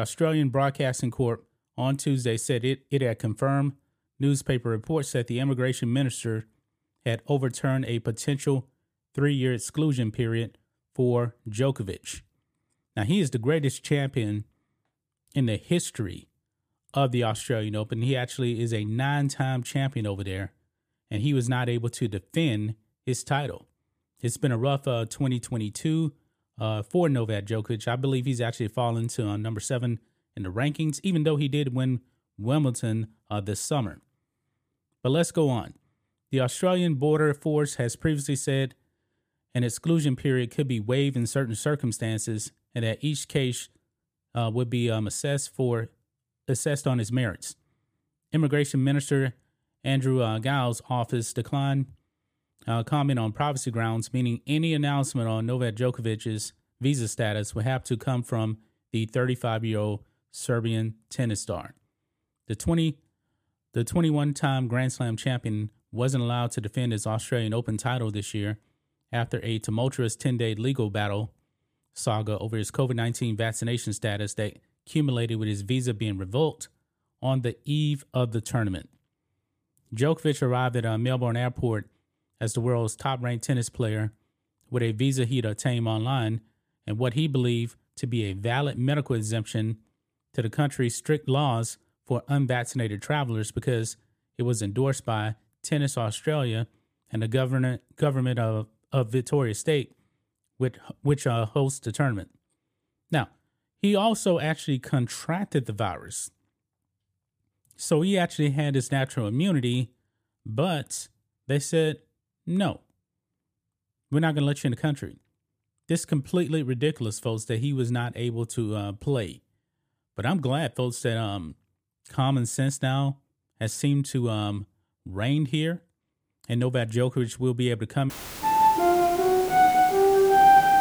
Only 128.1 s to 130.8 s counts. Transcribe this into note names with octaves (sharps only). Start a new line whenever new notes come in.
A5
F4
F#4
F#5
G4
G5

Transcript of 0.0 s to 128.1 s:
Australian Broadcasting Corp on Tuesday said it, it had confirmed newspaper reports that the immigration minister had overturned a potential three year exclusion period for Djokovic. Now, he is the greatest champion in the history of the Australian Open. He actually is a nine time champion over there and he was not able to defend his title. It's been a rough uh, 2022 uh, for Novak Djokovic. I believe he's actually fallen to uh, number seven in the rankings, even though he did win Wimbledon uh, this summer. But let's go on. The Australian Border Force has previously said an exclusion period could be waived in certain circumstances, and that each case uh, would be um, assessed for assessed on its merits. Immigration Minister Andrew uh, Gow's office declined uh, comment on privacy grounds, meaning any announcement on Novak Djokovic's visa status would have to come from the 35 year old Serbian tennis star. The 20 the 21 time Grand Slam champion wasn't allowed to defend his Australian Open title this year after a tumultuous 10 day legal battle saga over his COVID 19 vaccination status that accumulated with his visa being revoked on the eve of the tournament. Djokovic arrived at a Melbourne airport as the world's top ranked tennis player with a visa he'd obtained online and what he believed to be a valid medical exemption to the country's strict laws for unvaccinated travelers because it was endorsed by Tennis Australia and the government government of, of Victoria State, which, which uh, hosts the tournament. Now, he also actually contracted the virus so he actually had his natural immunity, but they said, no, we're not going to let you in the country. This completely ridiculous, folks, that he was not able to uh, play. But I'm glad, folks, that um, common sense now has seemed to um, reign here. And Novak Djokovic will be able to come